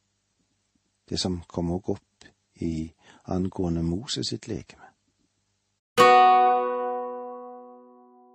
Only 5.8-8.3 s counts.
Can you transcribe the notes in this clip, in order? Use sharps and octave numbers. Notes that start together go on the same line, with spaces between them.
B3 F#4